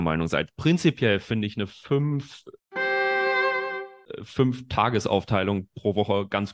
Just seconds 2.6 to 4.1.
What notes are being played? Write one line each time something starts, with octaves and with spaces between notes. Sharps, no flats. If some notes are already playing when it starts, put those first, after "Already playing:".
G4 C5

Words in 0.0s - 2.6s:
Meinung seid. Prinzipiell finde ich eine fünf,